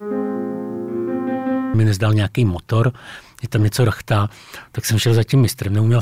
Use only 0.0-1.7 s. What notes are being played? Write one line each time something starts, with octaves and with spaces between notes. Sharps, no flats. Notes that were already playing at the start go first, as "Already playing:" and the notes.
Already playing: G#3
C4
A#2
F3
A#2
A#2
C4
C4
C4